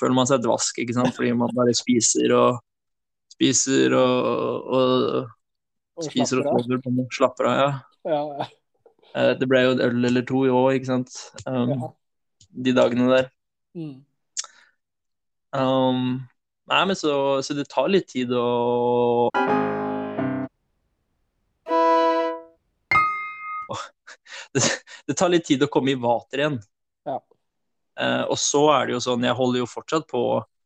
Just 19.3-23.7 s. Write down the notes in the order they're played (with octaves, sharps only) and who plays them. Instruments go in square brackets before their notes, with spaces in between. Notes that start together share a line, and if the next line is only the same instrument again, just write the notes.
[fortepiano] C4 G4 G#5 B5 F6
G#1 G#3 C4 G#5 D#6
G2 C3
[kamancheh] E4 B4
[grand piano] D#6 C7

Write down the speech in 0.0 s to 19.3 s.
føler man seg dvask, ikke sant, fordi man bare spiser og spiser og, og, Og spiser og sover på slapper av, ja. Ja, ja. Eh, det ble jo en øl eller to i år, ikke sant, um, de dagene der. Mm. Um, nei, men så, så det tar litt tid å